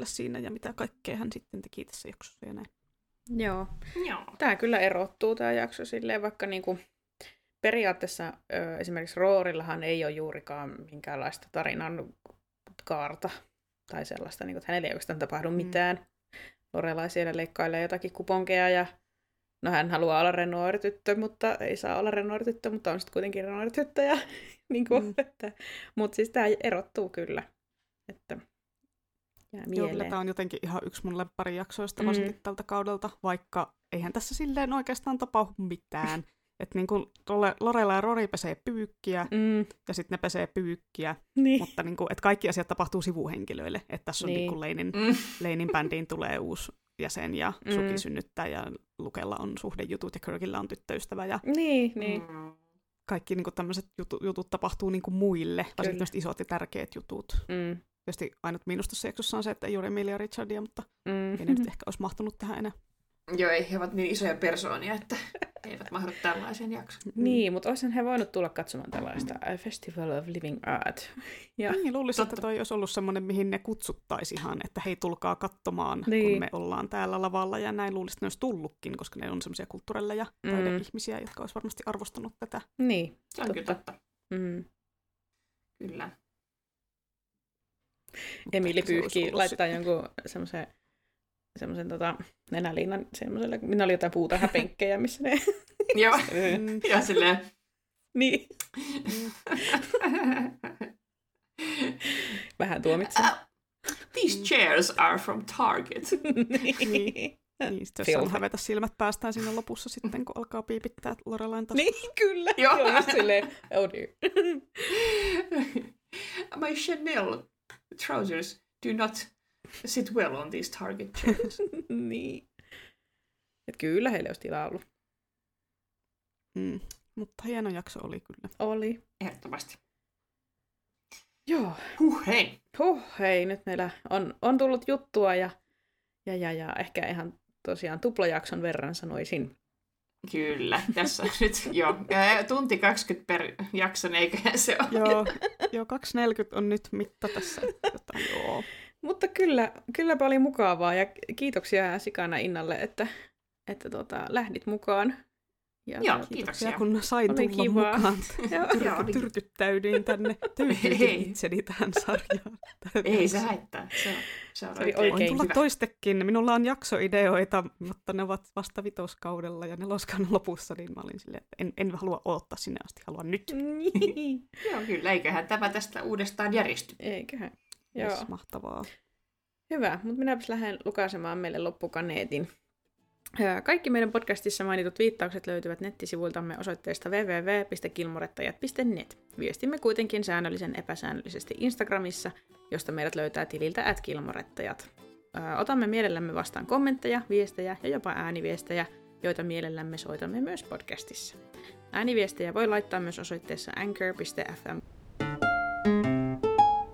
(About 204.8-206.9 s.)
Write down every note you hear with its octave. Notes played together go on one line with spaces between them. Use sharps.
D3
F5
G#3
C3
A4
G#5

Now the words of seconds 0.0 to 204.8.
siinä ja mitä kaikkea hän sitten teki tässä jaksossa ja näin. Joo. Joo. Tämä kyllä erottuu tämä jakso silleen, vaikka niinku periaatteessa ö, esimerkiksi Roorillahan ei ole juurikaan minkäänlaista tarinan kaarta tai sellaista, niin kuin, että hänelle ei oikeastaan tapahdu Mm. mitään. Lorelai siellä leikkailee jotakin kuponkeja ja no hän haluaa olla Renoir-tyttö, mutta ei saa olla Renoir-tyttö, mutta on sitten kuitenkin Renoir-tyttö. Ja, niin kuin, Mm. että, mutta siis tämä erottuu kyllä. Että kyllä tämä on jotenkin ihan yksi mun lempparijaksoista Mm. varsinkin tältä kaudelta, vaikka eihän tässä silleen oikeastaan tapahdu mitään. Että niin kuin Lorella ja Rory pesee pyykkiä Mm, ja sitten ne pesee pyykkiä, niin. mutta niin kuin, että kaikki asiat tapahtuu sivuhenkilöille. Että tässä on Niin. niin. niin Leinin, Mm. Leinin bändiin tulee uusi jäsen ja Mm. Suki synnyttää ja Lukella on suhdejutut ja Kirkillä on tyttöystävä ja Niin, niin. Mm. kaikki niin tämmöiset jutut, jutut tapahtuu niin kuin muille, Kyllä. varsinkin isot ja tärkeät jutut. Mm, Tietysti ainut miinus tässä jaksossa on se, että ei ole Emilia Richardia, mutta mm. ei ne nyt ehkä olisi mahtunut tähän enää. Joo, ei, he ovat niin isoja persoonia, että he eivät mahdu tällaiseen jaksoon. Niin, mutta olisihan he voinut tulla katsomaan tällaista A Festival of Living Art. Ja, Niin, luulisin, Totta. että toi olisi ollut semmoinen, mihin ne kutsuttaisi ihan, että hei, tulkaa katsomaan, Niin. kun me ollaan täällä lavalla, ja näin luulisin, että ne olisi tullutkin, koska ne on semmoisia kulttuurelleja Mm. taideihmisiä, jotka olisi varmasti arvostanut tätä. niin, Se on kyllä totta. Mm. Kyllä. Emili ollut laittaa jonkun semmoisen semmoisen tota, nenäliinan semmoiselle, minä oli jotain puutarhapenkkejä, missä ne... Joo. Ja silleen... niin, vähän tuomitsen. Ä- These chairs are from Target. Niin. Niin, sit jos saa hävetä silmät päästään sinne lopussa sitten, kun alkaa piipittää Lorelain taskussa. niin, kyllä. Joo. Joo, just silleen, oh dear. My Chanel trousers do not sit well on these Target chairs. niin. Et kyllä heille olisi tilaa ollut. Mm. Mutta hieno jakso oli kyllä. Oli. Ehdottomasti. Joo. Huh, hei. Huh, hei, nyt meillä on, on tullut juttua ja, ja, ja, ja ehkä ihan tosiaan tuplajakson verran sanoisin. Kyllä, tässä on nyt jo tunti 20 per jakson, eikä se ole. Joo, joo 2.40 on nyt mitta tässä. Jotain, joo. Mutta kyllä, kylläpä oli mukavaa ja kiitoksia Sikana Innalle, että, että tota, lähdit mukaan. Ja, Joo, Kiitoksia, kiitoksia. kun sain Oli tulla kivaa. mukaan. Tyr- tyrkyttäydyin tänne. Tyydytin itseni tähän sarjaan. Ei se haittaa. Se on, se on Se oikein, oikein tulla hyvä. toistekin. Minulla on jaksoideoita, mutta ne ovat vasta vitoskaudella ja neloskauden lopussa, niin mä olin silleen, että en, en halua odottaa sinne asti, haluan nyt. Niin. Joo, kyllä. Eiköhän tämä tästä uudestaan järjesty. Eiköhän. Joo. Yes, mahtavaa. Hyvä, mutta minäpäs lähden lukaisemaan meille loppukaneetin. Kaikki meidän podcastissa mainitut viittaukset löytyvät nettisivuiltamme osoitteesta www.kilmorettajat.net. Viestimme kuitenkin säännöllisen epäsäännöllisesti Instagramissa, josta meidät löytää tililtä at kilmorettajat. Otamme mielellämme vastaan kommentteja, viestejä ja jopa ääniviestejä, joita mielellämme soitamme myös podcastissa. Ääniviestejä voi laittaa myös osoitteessa anchor.fm